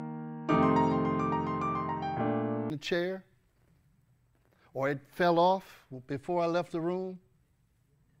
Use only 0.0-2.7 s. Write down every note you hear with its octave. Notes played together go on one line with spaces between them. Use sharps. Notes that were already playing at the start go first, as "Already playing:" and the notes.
Already playing: D#3 A#3
F2 C3 D#3 A3 D#4 D6
C6
A#5
C6
C6
D6
A#5
C6
D6
C6
A#5
G5
A#2 A3 D4 G5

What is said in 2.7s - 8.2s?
the chair, or it fell off before I left the room,